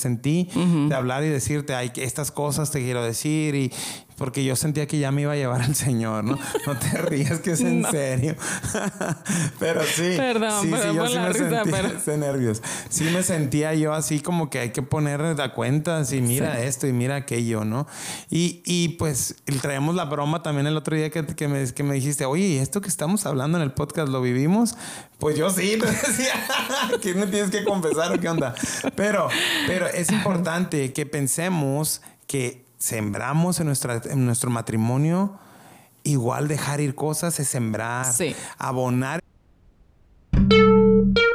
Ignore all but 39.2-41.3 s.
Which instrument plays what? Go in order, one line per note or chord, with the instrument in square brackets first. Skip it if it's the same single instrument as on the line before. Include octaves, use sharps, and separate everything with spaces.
[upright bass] E1 G3
[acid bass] A4
A#4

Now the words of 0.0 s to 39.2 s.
sentí de hablar y decirte, ay, estas cosas te quiero decir y, porque yo sentía que ya me iba a llevar al Señor, ¿no? No te rías que es en serio. pero sí. Perdón, sí, sí, yo sí me risa, sentía, nervios. Sí me sentía yo así como que hay que poner la cuenta, así mira esto y mira aquello, ¿no? Y, y pues traemos la broma también el otro día que, que, me, que me dijiste, oye, esto que estamos hablando en el podcast lo vivimos? Pues yo sí, te decía, ¿qué me tienes que confesar o qué onda? Pero, pero es importante que pensemos que sembramos en, nuestra, en nuestro matrimonio Igual dejar ir cosas es sembrar. Abonar